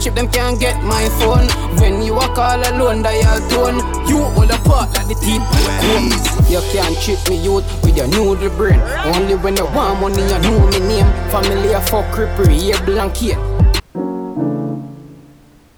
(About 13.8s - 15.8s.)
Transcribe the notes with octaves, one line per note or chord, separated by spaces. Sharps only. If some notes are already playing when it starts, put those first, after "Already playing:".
F#3 A#3 C#4
C#3 E3 A3 D4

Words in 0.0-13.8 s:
chip them can't get my phone. When you walk all alone dial tone you hold apart like the teeth you can't trick me youth with your noodle brain. Only when you want money you know me name. Family a fuck cripper yeah blanket